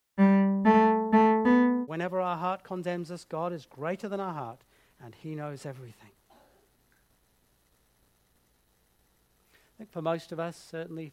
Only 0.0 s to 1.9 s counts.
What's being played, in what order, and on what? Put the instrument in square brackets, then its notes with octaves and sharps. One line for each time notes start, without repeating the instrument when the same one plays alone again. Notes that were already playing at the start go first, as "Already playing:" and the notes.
[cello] G3
A3
A3
B3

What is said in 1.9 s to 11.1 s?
whenever our heart condemns us, God is greater than our heart, and he knows everything. Think for most of us, certainly